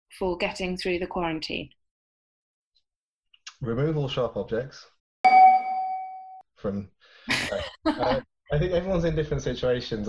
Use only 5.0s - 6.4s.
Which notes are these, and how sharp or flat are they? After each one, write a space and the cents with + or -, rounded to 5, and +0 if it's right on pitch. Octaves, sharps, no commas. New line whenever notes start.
F#5 +30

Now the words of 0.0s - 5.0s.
for getting through the quarantine. Remove all sharp objects